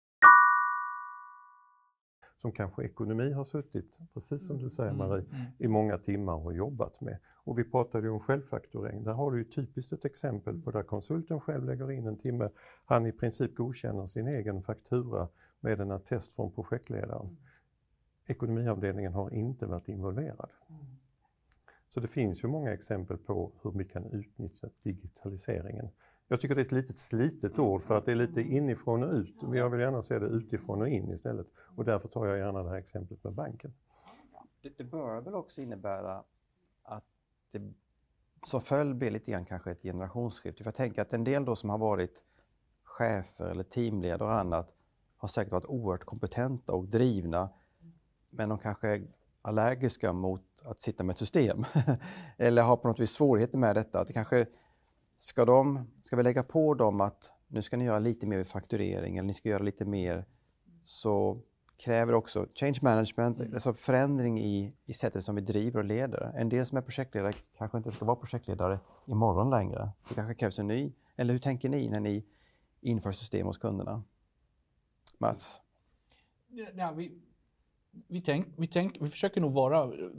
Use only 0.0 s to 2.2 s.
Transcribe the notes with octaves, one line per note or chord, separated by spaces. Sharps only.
B5 C#6 D6 F#6 A#6